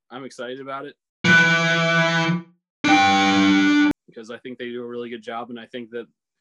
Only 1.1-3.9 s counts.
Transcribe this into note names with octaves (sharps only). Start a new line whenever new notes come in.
E3
D4 G5